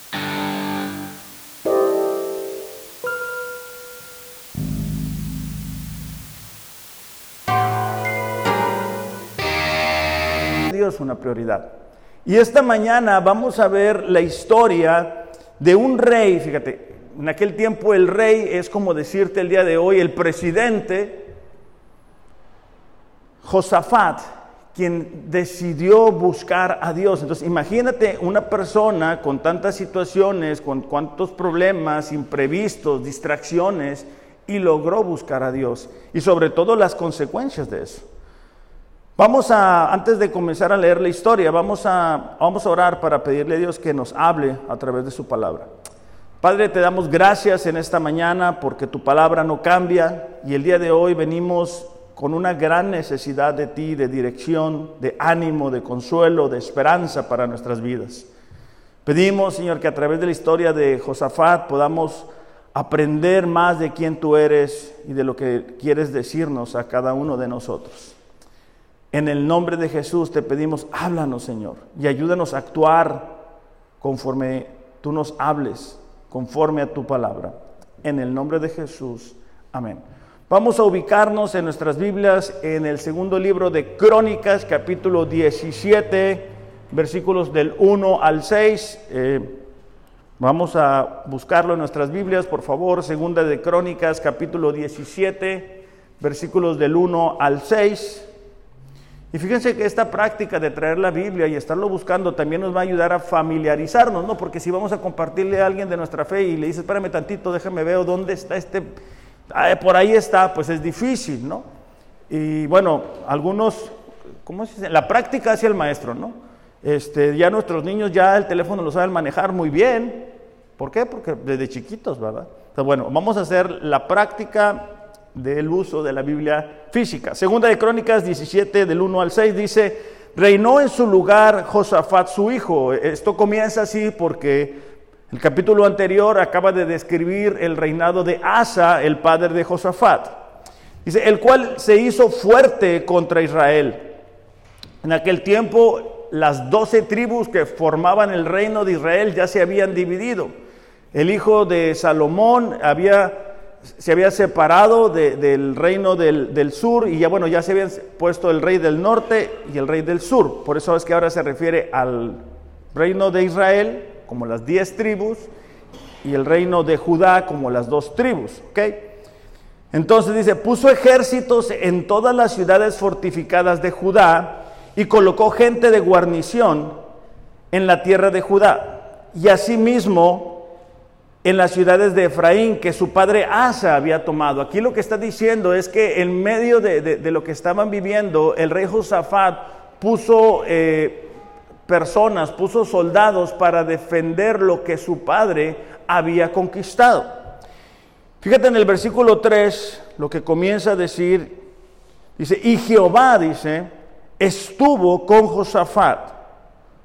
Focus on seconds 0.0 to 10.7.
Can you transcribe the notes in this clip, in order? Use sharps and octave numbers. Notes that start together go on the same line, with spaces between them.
G2 D3
E4 G4 A4 C5 D5 D#5
B4 F6
D1 G#1
A2 F4 G4 B4 F#5 C6
C7
G3 G#4 A#4
D#4 G4